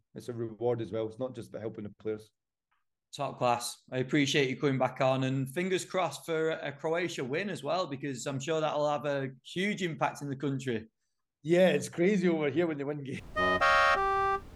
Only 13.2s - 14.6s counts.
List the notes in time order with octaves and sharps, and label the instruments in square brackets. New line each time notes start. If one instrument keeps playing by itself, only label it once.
[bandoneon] F#2 D#5
C#5 D#5 F5 G5 E6
G4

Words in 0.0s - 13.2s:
It's a reward as well. It's not just about helping the players. Top class. I appreciate you coming back on, and fingers crossed for a Croatia win as well, because I'm sure that'll have a huge impact in the country. Yeah, it's crazy over here when they win